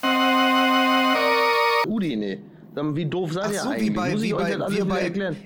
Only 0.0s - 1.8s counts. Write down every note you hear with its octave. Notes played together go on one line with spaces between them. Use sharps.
C4 D#5 F#5
A#4 D5 C#6 D#6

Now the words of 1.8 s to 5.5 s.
Udine. Dann, Wie doof seid Ach ihr so, eigentlich? wie bei, Muss ich wie euch bei, wir bei, erklären?